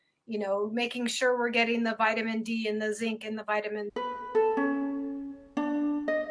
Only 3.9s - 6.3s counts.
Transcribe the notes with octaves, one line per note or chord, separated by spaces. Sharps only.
B4
A4
C#4
D4
D#5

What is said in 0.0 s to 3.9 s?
you know making sure we're getting the vitamin d and the zinc and the vitamin